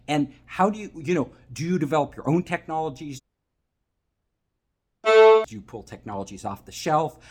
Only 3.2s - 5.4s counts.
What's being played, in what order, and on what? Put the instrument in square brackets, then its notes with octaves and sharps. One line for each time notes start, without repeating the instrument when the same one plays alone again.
[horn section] A3